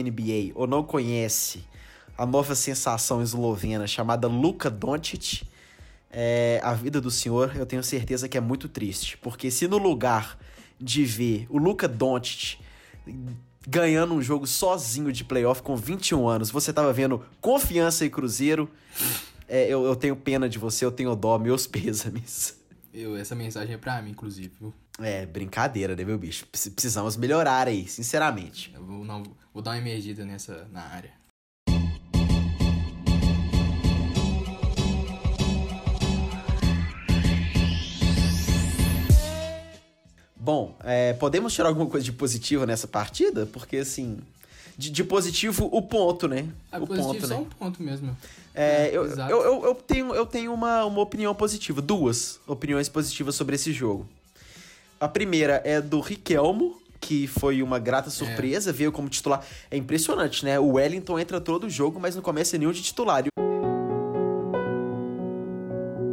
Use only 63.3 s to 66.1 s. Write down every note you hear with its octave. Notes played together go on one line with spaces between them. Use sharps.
F#3 G#4
B2 F#4
B2 G#4
F#3 G#4
F#3
B4
B2
B2
F#3
F#3
B2 C#5
B2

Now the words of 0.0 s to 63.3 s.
NBA ou não conhece a nova sensação eslovena chamada Luka Doncic, é, a vida do senhor eu tenho certeza que é muito triste. Porque se no lugar de ver o Luka Doncic ganhando um jogo sozinho de playoff com 21 anos. Você tava vendo Confiança e Cruzeiro. É, eu, eu, tenho pena de você, eu tenho dó, meus pêsames. Eu, essa mensagem é pra mim, inclusive, viu? É, brincadeira, né, meu bicho? Precisamos melhorar aí, sinceramente. Eu vou, não, vou dar uma emergida nessa na área. Bom, é, podemos tirar alguma coisa de positivo nessa partida? Porque, assim, de, de positivo, o ponto, né? É, o positivo ponto, só né? um ponto mesmo. É, é eu, eu, eu, eu, tenho, eu tenho uma, uma opinião positiva, duas opiniões positivas sobre esse jogo. A primeira é do Riquelmo, que foi uma grata surpresa, é. veio como titular. É impressionante, né? O Wellington entra todo o jogo, mas não começa nenhum de titular. E